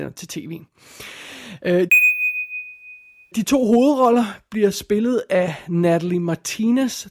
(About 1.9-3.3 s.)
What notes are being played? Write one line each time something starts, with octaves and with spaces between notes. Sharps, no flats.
D#7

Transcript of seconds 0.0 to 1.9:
er til tv. Øh,